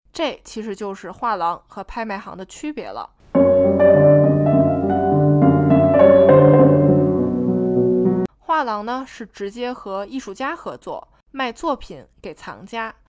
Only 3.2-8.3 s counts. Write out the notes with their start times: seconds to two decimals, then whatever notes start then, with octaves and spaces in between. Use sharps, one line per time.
3.35 F#2 C#5
3.64 G3
3.80 D5
3.88 D#5
3.94 D3 D5
4.23 F#2 D#5
4.46 E5
4.53 F#2
4.67 F5
4.82 G3
4.90 F#5
5.12 D3
5.42 F#2 F5
5.70 F#2 E5
5.94 D5
5.99 G3 C#5
6.29 D3 C5
6.53 C5
6.58 F#2 C#5
6.88 F#3
7.18 B2
7.47 F#3
7.76 B2
8.05 F#3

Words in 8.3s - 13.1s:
画廊呢是直接和艺术家合作卖作品给藏家，